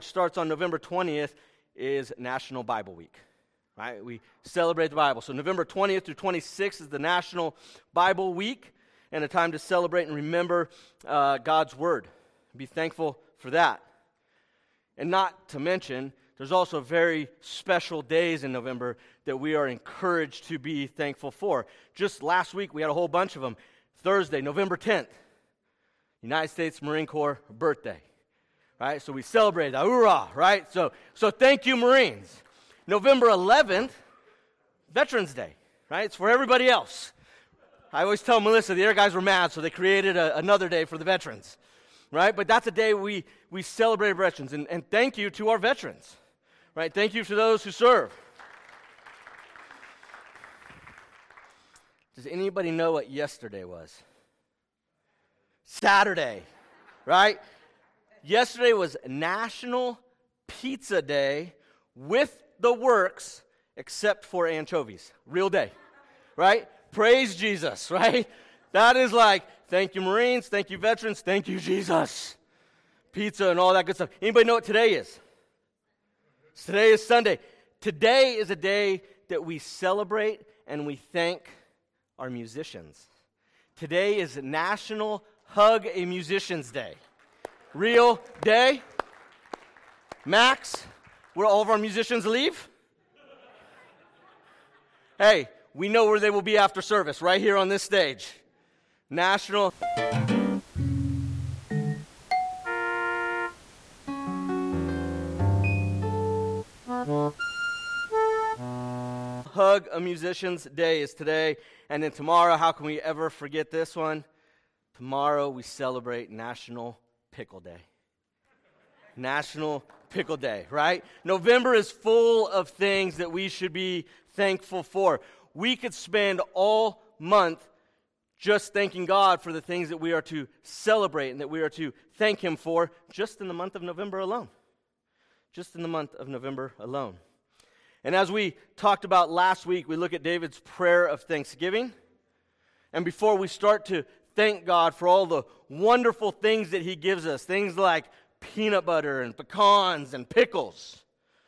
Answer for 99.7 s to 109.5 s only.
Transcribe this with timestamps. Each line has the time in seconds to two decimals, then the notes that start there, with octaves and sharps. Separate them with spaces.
99.83 F5
99.97 E4 A4 D5
100.12 A2 C3 D#3
100.28 G3 A#3 B3 C#4 D4
100.76 F2 A2 C3 C#4
101.70 D3 D#3 G#3 A4 F#5 A#6
102.31 F#5
102.65 F4 A#4
104.07 C#4
104.26 F#3
104.49 F#4
104.72 E2
104.88 C5
105.39 G2
105.64 D#7
106.02 A4
106.88 B3
107.06 D3
107.40 F6
108.12 A4
108.56 B2